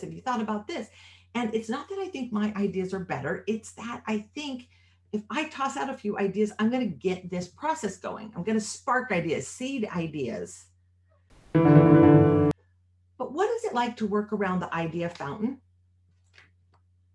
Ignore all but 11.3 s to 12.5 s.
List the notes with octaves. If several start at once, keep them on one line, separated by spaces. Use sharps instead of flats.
E3
D3
E3
D3
E3
D3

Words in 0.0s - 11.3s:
Have you thought about this? And it's not that I think my ideas are better, it's that I think if I toss out a few ideas, I'm going to get this process going. I'm going to spark ideas, seed ideas.